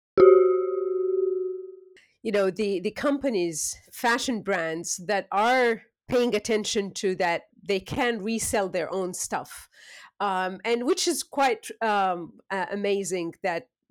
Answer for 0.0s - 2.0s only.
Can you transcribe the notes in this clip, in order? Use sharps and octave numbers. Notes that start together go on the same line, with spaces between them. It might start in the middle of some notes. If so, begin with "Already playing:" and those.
F#4 G4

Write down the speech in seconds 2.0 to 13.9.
you know, the the companies, fashion brands that are paying attention to that they can resell their own stuff um, and which is quite um, uh, amazing that